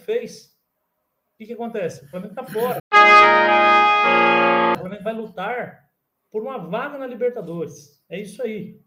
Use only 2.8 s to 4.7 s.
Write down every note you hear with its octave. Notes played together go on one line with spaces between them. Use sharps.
A#2 G#3 D#4 G#4
A#4
G#4
A#2 F3 A#3 C#4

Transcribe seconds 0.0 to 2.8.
fez. O que, que acontece? O Flamengo está fora.